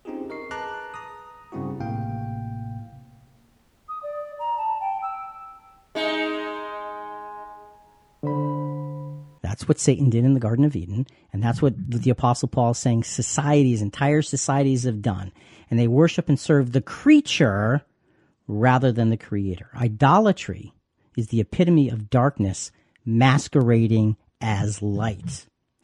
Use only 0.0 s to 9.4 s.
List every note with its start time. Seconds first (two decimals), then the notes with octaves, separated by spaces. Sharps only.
0.05 C4 C#4 D#4 F4 G4 G#4
0.30 A#4 D#5 C#6 C7
0.51 G#4 B4 A5 A#5 D6 F#6
0.94 A#5 D#6
1.52 G2 C#3 G3 C4 E4 F#4
1.80 A1 A2 C3 A#3 F5 G5
3.88 D#6
4.02 D5
4.39 A#5
4.57 A5
4.80 G5
5.02 E6
5.95 G#3 D#4
8.23 D3 C5 B5